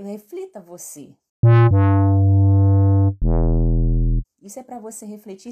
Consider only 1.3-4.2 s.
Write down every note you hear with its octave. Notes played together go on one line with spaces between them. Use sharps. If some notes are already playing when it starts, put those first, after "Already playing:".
A#2
G2
E1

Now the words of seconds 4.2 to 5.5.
Isso é para você refletir.